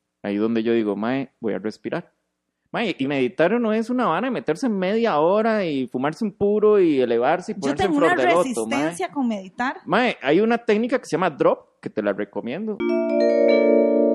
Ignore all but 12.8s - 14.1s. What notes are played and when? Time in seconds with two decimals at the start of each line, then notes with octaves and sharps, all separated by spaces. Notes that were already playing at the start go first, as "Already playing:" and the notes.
Already playing: A#3 D4 F4
12.89 E5
13.10 D5
13.20 A#4
13.29 C#5
13.49 A#3 D4 F4 A4